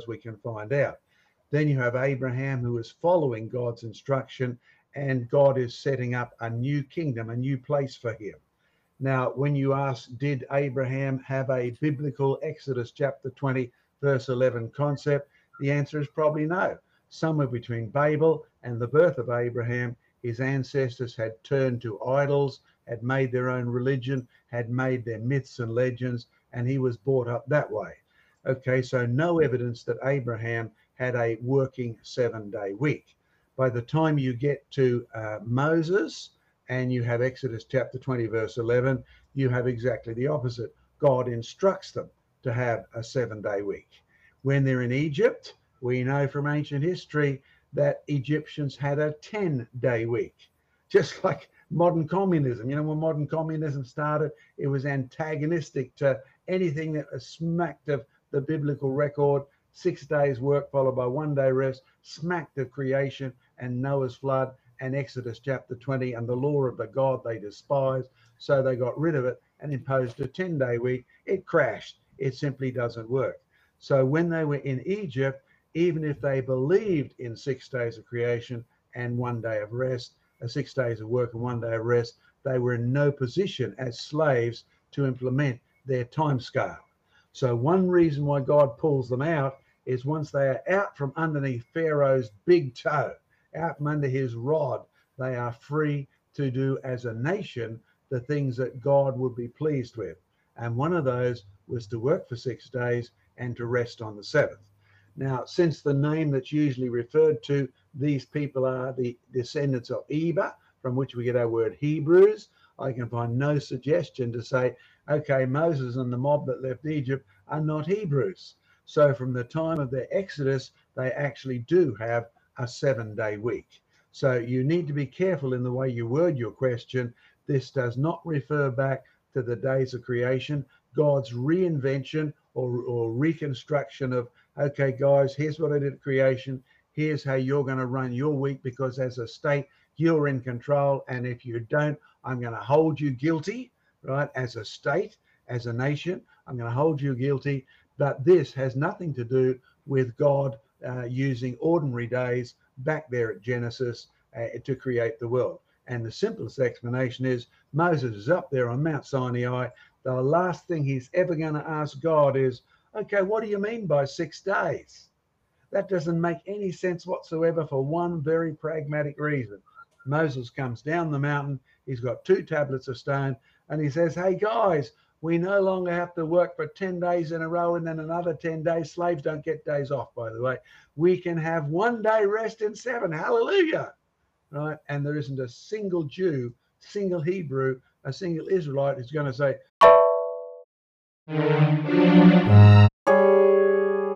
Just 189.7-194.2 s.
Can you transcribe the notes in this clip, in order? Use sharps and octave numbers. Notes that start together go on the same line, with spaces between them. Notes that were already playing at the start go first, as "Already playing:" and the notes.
B4 D5 E5 A5 B5 C#6
D3 D#3
F3 F#3 D4
G#2 A#5 E6
G3 G#4 C#5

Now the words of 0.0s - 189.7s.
as we can find out. Then you have Abraham who is following God's instruction, and God is setting up a new kingdom, a new place for him. Now, when you ask, did Abraham have a biblical Exodus chapter 20, verse 11 concept? The answer is probably no. Somewhere between Babel and the birth of Abraham, his ancestors had turned to idols, had made their own religion, had made their myths and legends, and he was brought up that way. Okay, so no evidence that Abraham had a working seven day week. By the time you get to uh, Moses and you have Exodus chapter 20, verse 11, you have exactly the opposite. God instructs them to have a seven day week. When they're in Egypt, we know from ancient history that Egyptians had a 10 day week, just like modern communism. You know, when modern communism started, it was antagonistic to anything that smacked of the biblical record six days work followed by one day rest, smacked of creation and Noah's flood and Exodus chapter 20 and the law of the God they despised. So they got rid of it and imposed a 10 day week. It crashed. It simply doesn't work. So when they were in Egypt, even if they believed in six days of creation and one day of rest, uh, six days of work and one day of rest, they were in no position as slaves to implement their time scale. So one reason why God pulls them out is once they are out from underneath Pharaoh's big toe, out from under his rod, they are free to do as a nation the things that God would be pleased with. And one of those was to work for six days and to rest on the seventh. Now, since the name that's usually referred to, these people are the descendants of Eber, from which we get our word Hebrews, I can find no suggestion to say, okay, Moses and the mob that left Egypt are not Hebrews. So from the time of their exodus, they actually do have a seven day week. So you need to be careful in the way you word your question. This does not refer back to the days of creation, God's reinvention or, or reconstruction of, okay, guys, here's what I did at creation. Here's how you're going to run your week because as a state, you're in control. And if you don't, I'm going to hold you guilty, right? As a state, as a nation, I'm going to hold you guilty but this has nothing to do with God uh, using ordinary days back there at Genesis uh, to create the world. And the simplest explanation is Moses is up there on Mount Sinai. The last thing he's ever going to ask God is, okay, what do you mean by six days? That doesn't make any sense whatsoever for one very pragmatic reason. Moses comes down the mountain, he's got two tablets of stone, and he says, Hey guys, we no longer have to work for 10 days in a row and then another 10 days. Slaves don't get days off, by the way. We can have one day rest in seven. Hallelujah. Right? And there isn't a single Jew, single Hebrew, a single Israelite who's going to say,